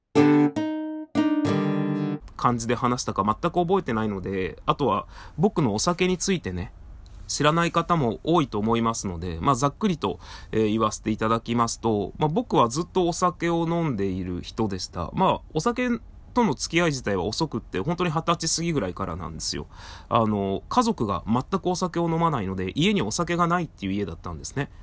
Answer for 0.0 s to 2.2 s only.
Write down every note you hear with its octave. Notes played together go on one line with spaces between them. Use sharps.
D3 B3 D4 G4 A4
D#4
D4 D#4
D3 D#3 G3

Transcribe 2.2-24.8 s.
感じで話したか全く覚えてないので、あとは僕のお酒についてね、知らない方も多いと思いますので、まあ、ざっくりと、えー言わせていただきますと、まあ、僕はずっとお酒を飲んでいる人でした。まあ、お酒との付き合い自体は遅くって、本当に二十歳過ぎぐらいからなんですよ。あの、家族が全くお酒を飲まないので、家にお酒がないっていう家だったんですね。